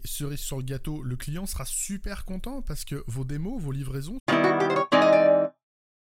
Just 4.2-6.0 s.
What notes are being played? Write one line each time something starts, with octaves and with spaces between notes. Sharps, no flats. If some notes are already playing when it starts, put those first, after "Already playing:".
D#3 G3 B3 E4 F4
F#4
G4
C5
C#5
E3 G#3 C4 D#4 D5
D#5
D5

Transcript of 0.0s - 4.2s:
cerise sur le gâteau, le client sera super content parce que vos démos, vos livraisons